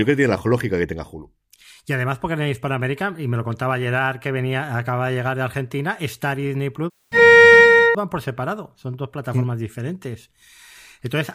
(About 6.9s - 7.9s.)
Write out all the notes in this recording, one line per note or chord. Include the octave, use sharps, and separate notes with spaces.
A#4